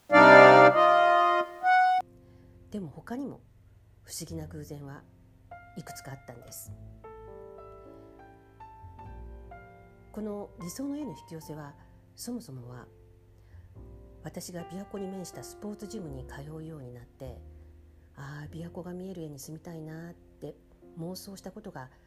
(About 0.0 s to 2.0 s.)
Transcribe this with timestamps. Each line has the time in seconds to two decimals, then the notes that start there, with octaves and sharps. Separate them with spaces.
0.12 C3 G3 D4 D#4 D5 F5
0.74 F4 D#5
1.64 F#5